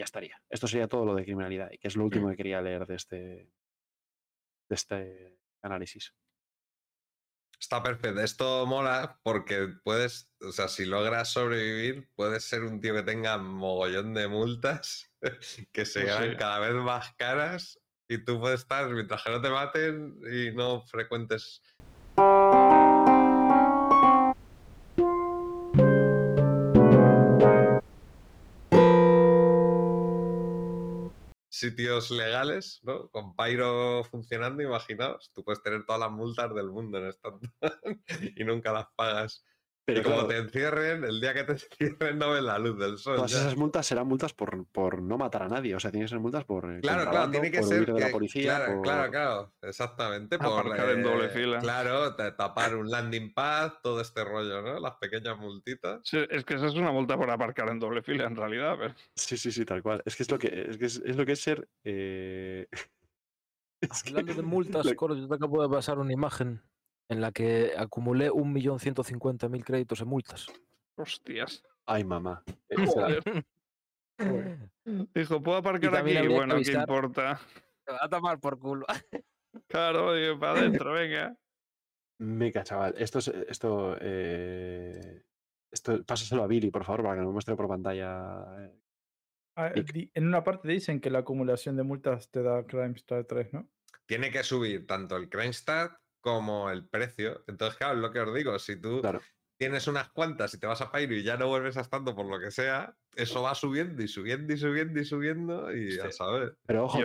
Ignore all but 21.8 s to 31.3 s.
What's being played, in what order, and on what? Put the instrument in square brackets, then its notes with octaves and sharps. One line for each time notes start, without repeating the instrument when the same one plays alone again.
[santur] G3
C4
D#4
C4
C#4
C#6
C4
[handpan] F4
C#3 G3 C5
C#3 A4 D5
B2 G#3 A3 D4 F#4 B4
C3 G3 G#3 B3 G#4 C5
G#4 A#4 C5 D#5 F#5
[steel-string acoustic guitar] F3 A#4 B4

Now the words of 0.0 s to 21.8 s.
estaría. Esto sería todo lo de criminalidad, y que es lo último que quería leer de este, de este análisis. Está perfecto. Esto mola porque puedes, o sea, si logras sobrevivir, puedes ser un tío que tenga mogollón de multas que se Pues sí. cada vez más caras y tú puedes estar, mientras que no te maten y no frecuentes